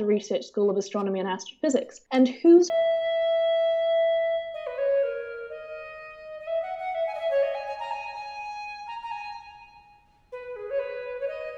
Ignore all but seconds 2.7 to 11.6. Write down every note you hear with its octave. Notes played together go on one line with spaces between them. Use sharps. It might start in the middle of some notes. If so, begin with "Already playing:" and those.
Already playing: E5
D#5
B4
C#5
A#4
D#5
D#5
E5
F#5
F#5
E5
G#5
D#5
E5
C#5
D#5
G#5
G#5
A#5
G#5
G#5
A#5
A#5
G#5
B4
G#4
C#5
B4
C#5
D#5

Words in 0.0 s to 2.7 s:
the Research School of Astronomy and Astrophysics. And whose